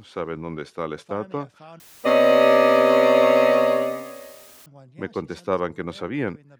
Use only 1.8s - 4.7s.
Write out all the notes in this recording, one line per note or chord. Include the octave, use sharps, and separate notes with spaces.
C3 B3 C#4 D5 D#5